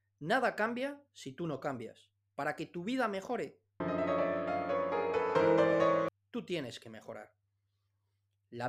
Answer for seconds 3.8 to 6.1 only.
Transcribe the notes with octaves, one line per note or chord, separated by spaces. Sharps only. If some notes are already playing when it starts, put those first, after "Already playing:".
Already playing: F#2 D3 F3 C5
D#5
E5
C#5 D#5
D5 E5
D#5 F5
B4 C#5
G#4 A#4
A4 B4
G#2 E3 A#4 C5
C5 D5
C#5 D#5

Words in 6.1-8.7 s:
tú tienes que mejorar. La